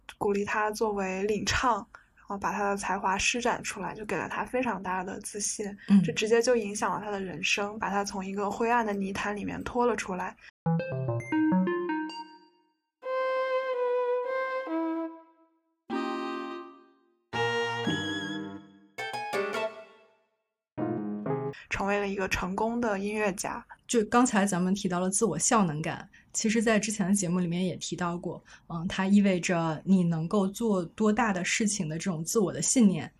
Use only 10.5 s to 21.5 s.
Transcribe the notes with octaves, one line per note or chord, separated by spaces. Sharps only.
E3
C5
C3
A#2
C7
D#4
F#3
F4
D#4
A#5
C5
B4
C5
E4
A#3 C#4 F4 G4 D#5
A#2 A#4 G#5 E7
G2 D#3 G#6 F#7
A4 G5
G#5
G3 G#3 C#4 D4
A3 A#4 E5 A5
G#2 B2 E3 A3 D#4 F4
G#3
C3 D#3 C4 G#4